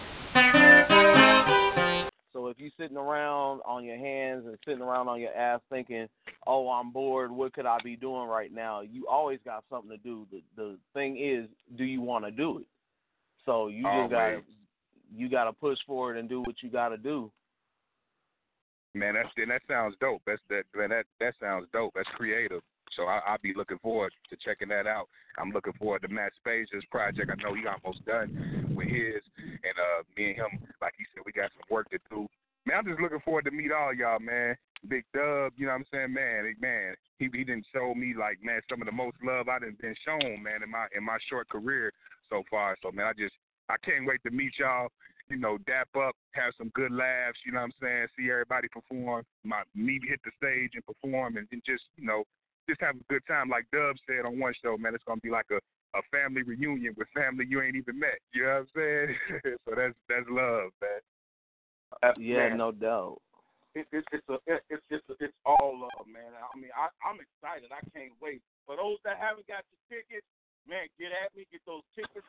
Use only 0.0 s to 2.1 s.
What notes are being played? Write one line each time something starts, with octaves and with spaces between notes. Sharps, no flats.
B3
F2 D4
G3 D#4
G#3 C4 D#4
G4 B4
F3